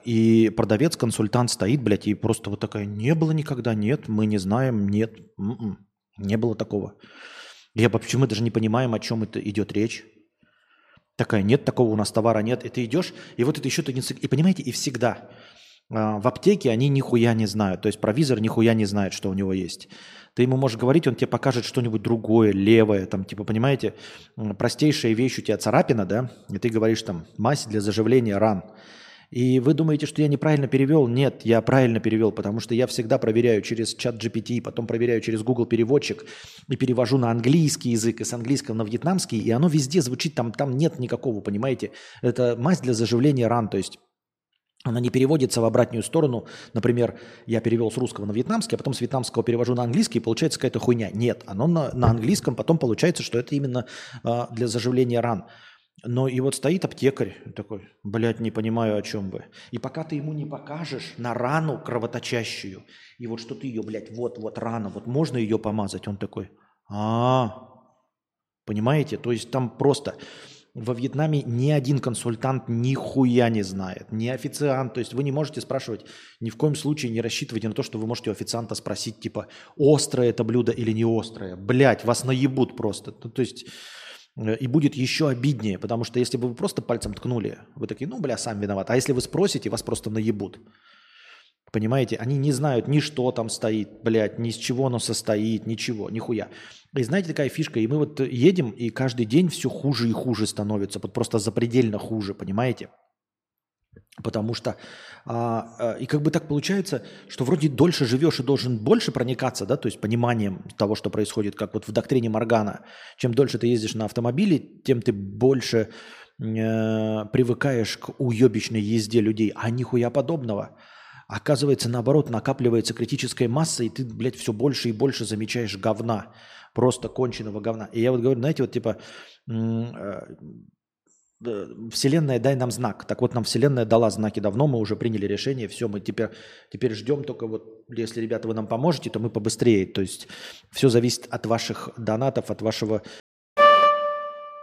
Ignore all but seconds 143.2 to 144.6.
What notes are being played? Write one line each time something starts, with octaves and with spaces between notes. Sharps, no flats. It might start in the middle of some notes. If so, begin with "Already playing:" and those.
D5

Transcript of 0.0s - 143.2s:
И продавец-консультант стоит, блядь, и просто вот такая, не было никогда, нет, мы не знаем, нет. М-м. Не было такого. Я почему даже не понимаем, о чем это идет речь. Такая, нет такого, у нас товара нет. И ты идешь, и вот это еще ты не... И понимаете, и всегда а, в аптеке они нихуя не знают. То есть провизор нихуя не знает, что у него есть. Ты ему можешь говорить, он тебе покажет что-нибудь другое, левое, там, типа, понимаете, простейшая вещь, у тебя царапина, да, и ты говоришь там, мазь для заживления ран. И вы думаете, что я неправильно перевел? Нет, я правильно перевел, потому что я всегда проверяю через чат GPT, потом проверяю через Google переводчик и перевожу на английский язык и с английского на вьетнамский, и оно везде звучит, там, там нет никакого, понимаете? Это мазь для заживления ран, то есть она не переводится в обратную сторону. Например, я перевел с русского на вьетнамский, а потом с вьетнамского перевожу на английский, и получается какая-то хуйня. Нет, оно на, на английском потом получается, что это именно э, для заживления ран. Но и вот стоит аптекарь такой, блядь, не понимаю, о чем вы. И пока ты ему не покажешь на рану кровоточащую, и вот что ты ее, блядь, вот-вот рана, вот можно ее помазать, он такой, а, -а, -а. понимаете? То есть там просто во Вьетнаме ни один консультант нихуя не знает, ни официант. То есть вы не можете спрашивать, ни в коем случае не рассчитывайте на то, что вы можете у официанта спросить, типа, острое это блюдо или не острое. Блядь, вас наебут просто. То есть и будет еще обиднее, потому что если бы вы просто пальцем ткнули, вы такие, ну, бля, сам виноват. А если вы спросите, вас просто наебут. Понимаете? Они не знают ни что там стоит, блядь, ни с чего оно состоит, ничего, нихуя. И знаете, такая фишка, и мы вот едем, и каждый день все хуже и хуже становится, вот просто запредельно хуже, понимаете? Потому что а, а, и как бы так получается, что вроде дольше живешь и должен больше проникаться, да, то есть пониманием того, что происходит, как вот в доктрине Моргана. Чем дольше ты ездишь на автомобиле, тем ты больше э, привыкаешь к уебищной езде людей. А нихуя подобного. Оказывается, наоборот, накапливается критическая масса, и ты, блядь, все больше и больше замечаешь говна. Просто конченого говна. И я вот говорю, знаете, вот типа э, Вселенная, дай нам знак. Так вот, нам Вселенная дала знаки давно, мы уже приняли решение, все, мы теперь, теперь ждем только вот, если, ребята, вы нам поможете, то мы побыстрее. То есть все зависит от ваших донатов, от вашего